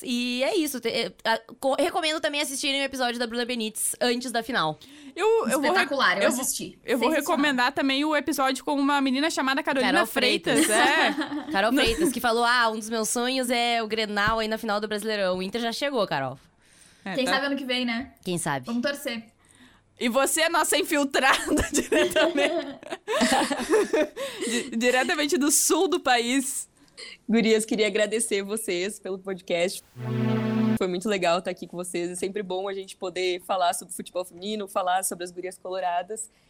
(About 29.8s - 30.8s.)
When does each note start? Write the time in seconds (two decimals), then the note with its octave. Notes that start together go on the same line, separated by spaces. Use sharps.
29.94 B2 A3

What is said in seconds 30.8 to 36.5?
Foi muito legal estar aqui com vocês. É sempre bom a gente poder falar sobre futebol feminino, falar sobre as gurias coloradas.